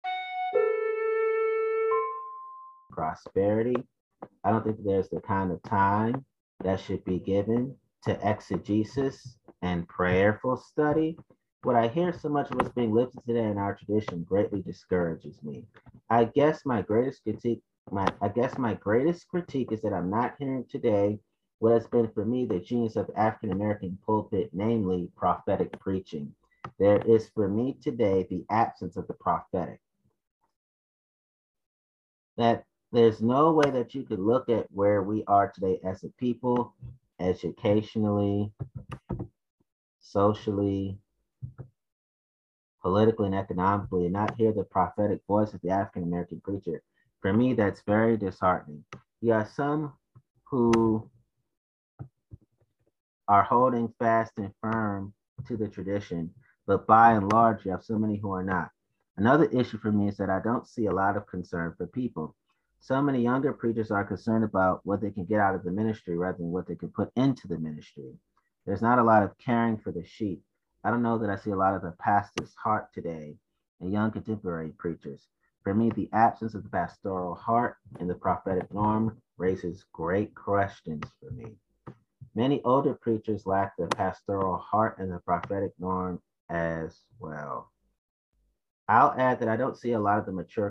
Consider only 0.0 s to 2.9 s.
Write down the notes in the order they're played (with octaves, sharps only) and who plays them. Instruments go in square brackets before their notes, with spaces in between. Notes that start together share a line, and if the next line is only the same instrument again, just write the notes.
[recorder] F#5
[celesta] G#4 B4 [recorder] A4
[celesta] C6